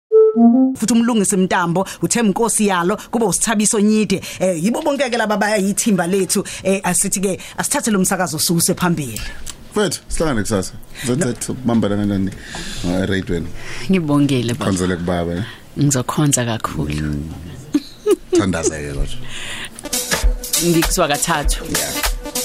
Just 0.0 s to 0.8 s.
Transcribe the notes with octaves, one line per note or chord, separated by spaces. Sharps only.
A4
A#3
C4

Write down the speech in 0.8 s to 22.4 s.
futhi umlungisi mntambo uthemnkosi yalo kube usithabiso nyide. Eh yibo bonke ke laba bayithimba lethu asithi ke asithathe lo msakazo suse phambili. Mfethu, sihlangane kusasa. Zothi bambana kanjani? Eh radweni. ngibongele baba Khonzele kubaba. eh? ngizokhonza kakhulu Thandaza ke kodwa. ngikuzwa kathathu